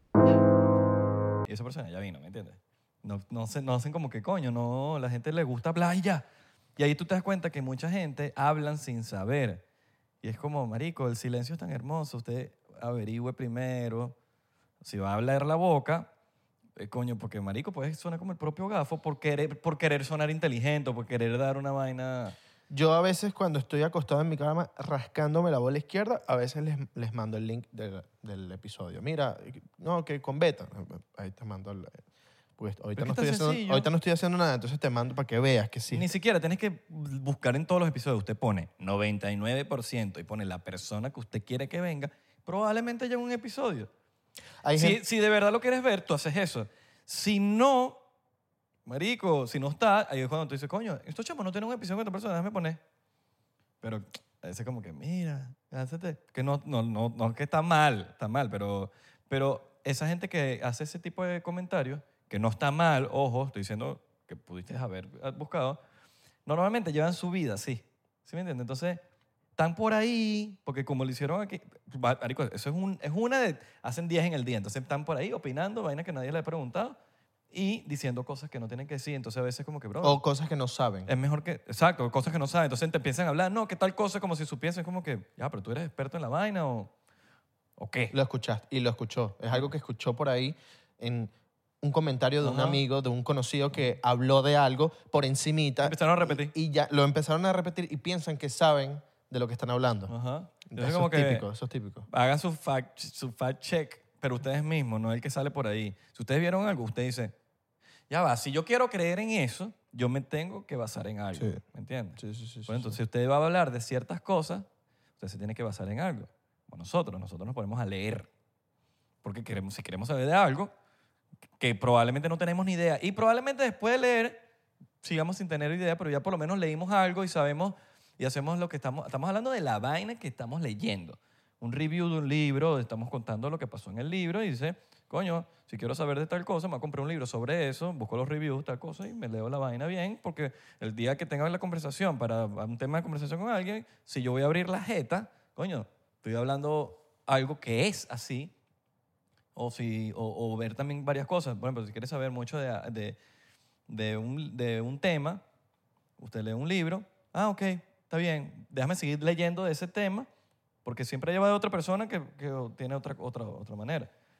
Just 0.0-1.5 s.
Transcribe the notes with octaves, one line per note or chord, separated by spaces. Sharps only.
G#2 E3 C4